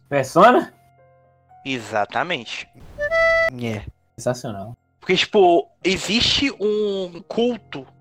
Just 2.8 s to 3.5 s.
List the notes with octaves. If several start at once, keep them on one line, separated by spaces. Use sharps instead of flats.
D5
E5